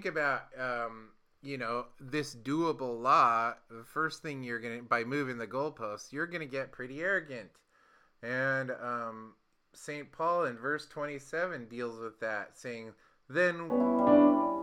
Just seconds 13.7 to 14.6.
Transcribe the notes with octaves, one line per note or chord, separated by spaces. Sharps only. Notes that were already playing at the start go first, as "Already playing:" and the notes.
Already playing: G3 B3 C#4
E4
G3
D4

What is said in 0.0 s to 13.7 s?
about um, you know this doable law. The first thing you're gonna by moving the goalposts, you're gonna get pretty arrogant. And um, Saint Paul in verse 27 deals with that, saying then